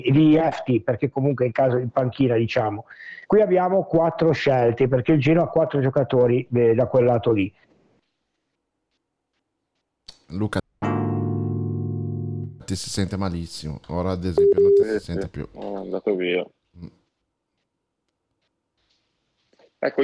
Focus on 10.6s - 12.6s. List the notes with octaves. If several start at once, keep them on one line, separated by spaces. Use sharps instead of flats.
G#2 D3 A#3 F4 F#4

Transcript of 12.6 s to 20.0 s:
ti si sente malissimo, ora ad esempio non ti si sente più. È andato via. Ecco,